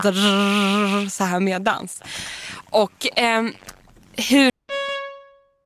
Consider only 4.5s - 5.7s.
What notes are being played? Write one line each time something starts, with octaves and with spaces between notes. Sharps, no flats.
C#5